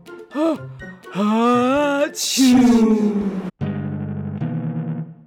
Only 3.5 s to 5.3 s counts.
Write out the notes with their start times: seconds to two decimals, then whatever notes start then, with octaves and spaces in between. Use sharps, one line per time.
3.61 G2 D3 G3 G#3
4.40 B2 D#3 E3 A#3